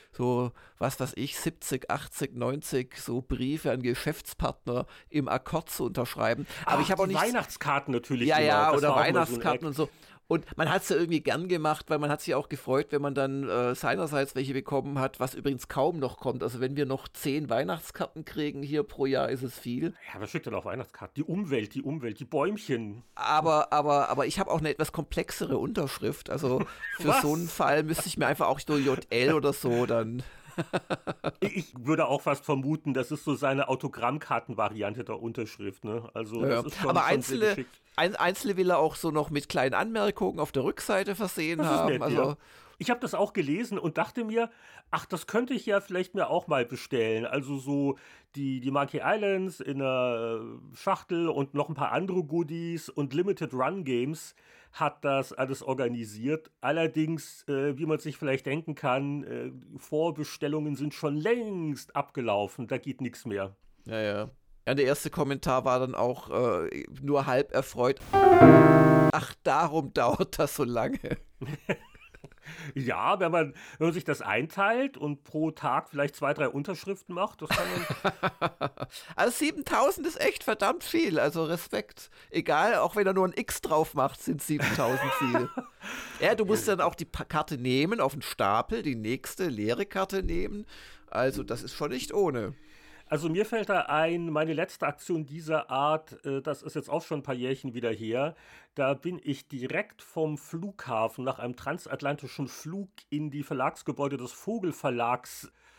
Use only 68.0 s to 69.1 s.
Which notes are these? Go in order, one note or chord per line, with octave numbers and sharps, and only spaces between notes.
G4
F#4
F4
C3 D#3 E4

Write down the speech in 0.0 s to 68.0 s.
so, was weiß ich, 70, 80, 90 so Briefe an Geschäftspartner im Akkord zu unterschreiben. Aber Ach, ich habe auch nicht. Weihnachtskarten natürlich. Ja, ja, oder Weihnachtskarten so und so. Und man hat es ja irgendwie gern gemacht, weil man hat sich auch gefreut, wenn man dann äh, seinerseits welche bekommen hat, was übrigens kaum noch kommt. Also wenn wir noch zehn Weihnachtskarten kriegen hier pro Jahr, ist es viel. Ja, wer schickt denn auch Weihnachtskarten? Die Umwelt, die Umwelt, die Bäumchen. Aber, aber, aber ich habe auch eine etwas komplexere Unterschrift. Also für so einen Fall müsste ich mir einfach auch so JL oder so dann ich würde auch fast vermuten, das ist so seine Autogrammkartenvariante der Unterschrift. Ne? Also, ja, das ist schon, Aber schon einzelne, ein, einzelne will er auch so noch mit kleinen Anmerkungen auf der Rückseite versehen das haben. Nett, also, ja. Ich habe das auch gelesen und dachte mir, ach, das könnte ich ja vielleicht mir auch mal bestellen. Also so die, die Monkey Islands in einer Schachtel und noch ein paar andere Goodies und Limited Run Games hat das alles organisiert. Allerdings, äh, wie man sich vielleicht denken kann, äh, Vorbestellungen sind schon längst abgelaufen. Da geht nichts mehr. Ja, ja. Ja, der erste Kommentar war dann auch äh, nur halb erfreut.